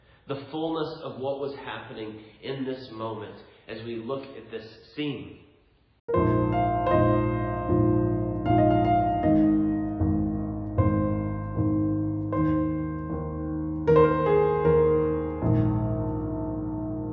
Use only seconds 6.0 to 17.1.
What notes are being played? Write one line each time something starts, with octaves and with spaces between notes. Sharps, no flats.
A#4
A#1 G#2 F3 C5
F5
C5
A#1 G#2 F3 D#5
A#1 G#2 F3
A#1 G#2 F3 F5
D#5
F5
F5
G#1 G#2 D#3 D#5
G#1 G#2 D#3
G#1 G#2 D#3 C5
G#1 G#2 D#3
D#2 D#3 C5
D#2 D#3
D#2 D#3 A#4
C5
A#4
G#4
D#2 D#3 A#4
A#1 G#2 D#3